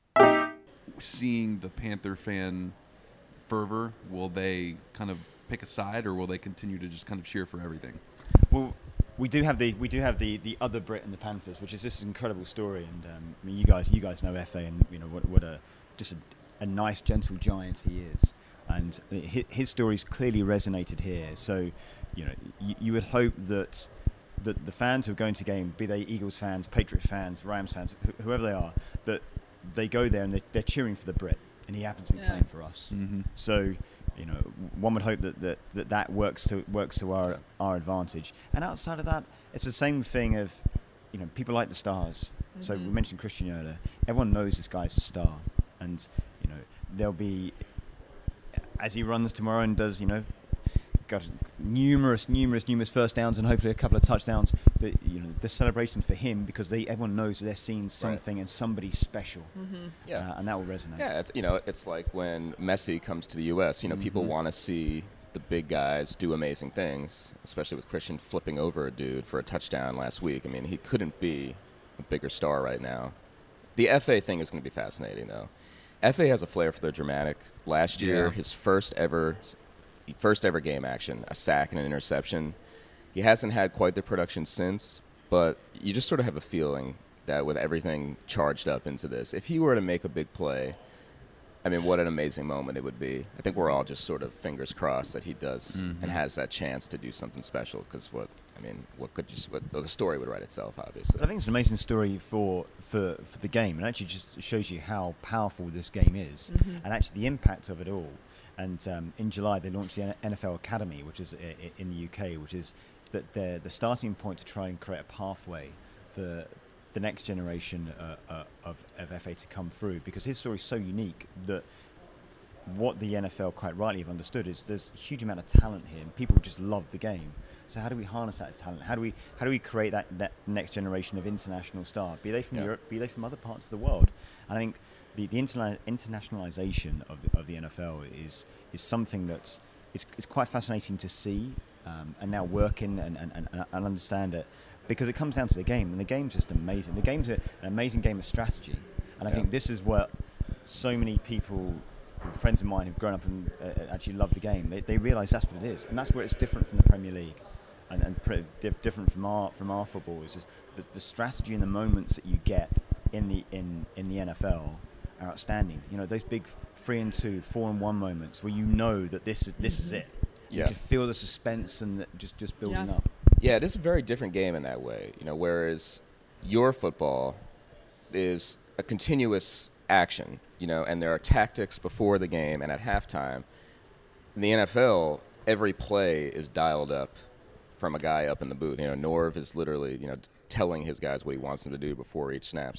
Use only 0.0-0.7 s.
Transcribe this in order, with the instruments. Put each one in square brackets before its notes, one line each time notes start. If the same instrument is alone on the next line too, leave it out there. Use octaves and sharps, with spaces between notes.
[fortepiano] E5
G4
D#4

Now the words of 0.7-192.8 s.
seeing the Panther fan fervor, will they kind of pick a side, or will they continue to just kind of cheer for everything? Well, we do have the we do have the, the other Brit in the Panthers, which is this incredible story. And um, I mean, you guys you guys know Efe, and you know what what a just a, a nice gentle giant he is. And his, stories clearly resonated here. So, you know, you, you would hope that that the fans who are going to game, be they Eagles fans, Patriot fans, Rams fans, wh- whoever they are, that they go there and they, they're cheering for the Brit, and he happens to be Yeah. playing for us. Mm-hmm. So, you know, one would hope that that, that, that works to works to our Yeah. our advantage. And outside of that, it's the same thing of, you know, people like the stars. So we mentioned Christian earlier. Everyone knows this guy's a star, and you know there'll be as he runs tomorrow and does, you know, got numerous, numerous, numerous first downs and hopefully a couple of touchdowns. The you know the celebration for him because they everyone knows they're seeing something and somebody special, Yeah. uh, and that will resonate. Yeah, it's, you know, it's like when Messi comes to the U.S. You know, people Mm-hmm. want to see the big guys do amazing things, especially with Christian flipping over a dude for a touchdown last week. I mean, he couldn't be a bigger star right now. The Efe thing is going to be fascinating, though. Efe has a flair for the dramatic. Last year, Yeah. his first ever, first ever game action, a sack and an interception. He hasn't had quite the production since, but you just sort of have a feeling that with everything charged up into this, if he were to make a big play, I mean, what an amazing moment it would be. I think we're all just sort of fingers crossed that he does and mm-hmm. has that chance to do something special because what I mean, what could you? What, the story would write itself, obviously. I think it's an amazing story for, for, for the game, and actually just shows you how powerful this game is, and actually the impact of it all. And um, in July, they launched the NFL Academy, which is i- i- in the UK, which is the, the, the starting point to try and create a pathway for the next generation uh, uh, of, of Efe to come through. Because his story is so unique that what the NFL quite rightly have understood is there's a huge amount of talent here, and people just love the game. So how do we harness that talent? How do we how do we create that, that next generation of international star? Be they from Yeah. Europe, be they from other parts of the world? And I think the, the interna- internationalization of the, of the NFL is is something that's is, is quite fascinating to see, um, and now work in and, and, and, and understand it because it comes down to the game, and the game's just amazing. The game's a, an amazing game of strategy, and I Yeah. think this is what so many people friends of mine who've grown up and uh, actually love the game, they, they realise that's what it is, and that's where it's different from the Premier League, and, and pretty diff- different from our from our football. Is just the, the strategy and the moments that you get in the in in the NFL are outstanding. You know those big three and two, four and one moments where you know that this is this is mm-hmm. it. You Yeah. can feel the suspense and the- just just building Yeah. up. Yeah, it is a very different game in that way. You know, whereas your football is a continuous action. You know, and there are tactics before the game and at halftime. In the NFL, every play is dialed up from a guy up in the booth. You know, Norv is literally you know telling his guys what he wants them to do before each snap.